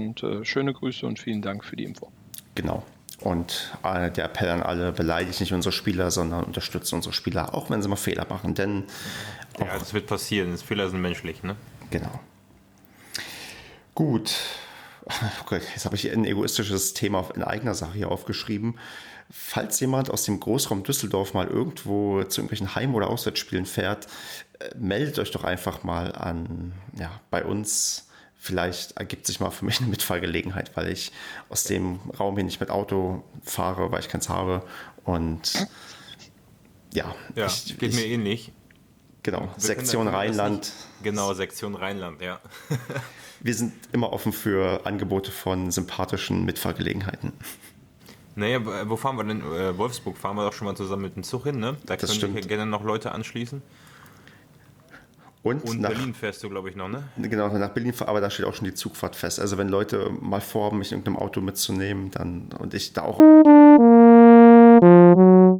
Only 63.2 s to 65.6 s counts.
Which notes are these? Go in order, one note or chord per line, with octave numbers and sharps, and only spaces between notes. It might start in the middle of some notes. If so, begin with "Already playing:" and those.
Already playing: D#4
D4
A#3
F3
F#3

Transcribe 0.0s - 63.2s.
Und äh, schöne Grüße und vielen Dank für die Info. Genau. Und äh, der Appell an alle, beleidigt nicht unsere Spieler, sondern unterstützt unsere Spieler, auch wenn sie mal Fehler machen. Denn ja, das wird passieren. Fehler sind menschlich, ne? Genau. Gut. Okay, jetzt habe ich ein egoistisches Thema in eigener Sache hier aufgeschrieben. Falls jemand aus dem Großraum Düsseldorf mal irgendwo zu irgendwelchen Heim- oder Auswärtsspielen fährt, äh, meldet euch doch einfach mal an, ja, bei uns. Vielleicht ergibt sich mal für mich eine Mitfahrgelegenheit, weil ich aus dem Raum hier nicht mit Auto fahre, weil ich keins habe. Und ja, ja ich, geht ich, mir ähnlich. Genau, Sektion Rheinland. Genau, Sektion Rheinland, ja. Wir sind immer offen für Angebote von sympathischen Mitfahrgelegenheiten. Naja, wo fahren wir denn? Äh, Wolfsburg fahren wir doch schon mal zusammen mit dem Zug hin, ne? Da das können sich gerne noch Leute anschließen. Und, und nach, Berlin fährst du, glaube ich, noch, ne? Genau, nach Berlin, aber da steht auch schon die Zugfahrt fest. Also wenn Leute mal vorhaben, mich in irgendeinem Auto mitzunehmen dann, und ich da auch